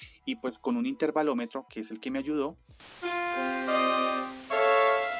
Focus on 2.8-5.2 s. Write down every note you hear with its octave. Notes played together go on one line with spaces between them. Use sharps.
F4
C4 G4
F4 D5 D#5
A4 C#5 E5 F5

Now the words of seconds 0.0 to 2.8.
y pues con un intervalómetro que es el que me ayudó